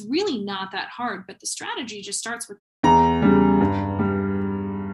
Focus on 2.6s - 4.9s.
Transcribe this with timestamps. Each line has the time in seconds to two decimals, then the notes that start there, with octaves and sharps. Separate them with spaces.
2.83 E2 A#5
3.22 C#3 G3
3.61 G2
3.99 G3